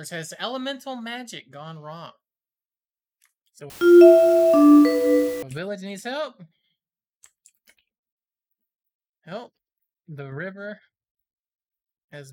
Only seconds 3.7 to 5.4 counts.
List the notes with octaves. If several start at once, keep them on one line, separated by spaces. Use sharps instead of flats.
F4
E5
D4
B4